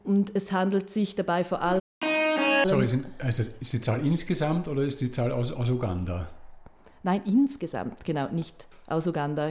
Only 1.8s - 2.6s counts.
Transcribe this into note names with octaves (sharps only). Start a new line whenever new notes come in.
D#4
C#4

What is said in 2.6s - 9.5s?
Sorry, sind, also ist die Zahl insgesamt oder ist die Zahl aus, aus Uganda? Nein, insgesamt, genau, nicht aus Uganda.